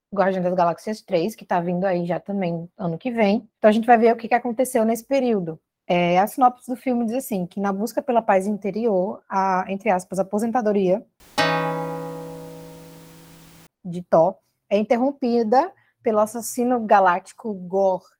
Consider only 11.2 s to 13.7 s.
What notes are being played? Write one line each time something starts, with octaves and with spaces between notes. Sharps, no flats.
E3 C#4 D#4 B4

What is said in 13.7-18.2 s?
de Thor é interrompida pelo assassino galáctico Gor,